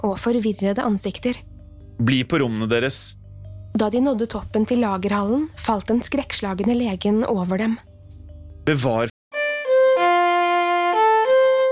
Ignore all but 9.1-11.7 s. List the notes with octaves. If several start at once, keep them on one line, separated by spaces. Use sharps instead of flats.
D5
C5
F4
A4
C5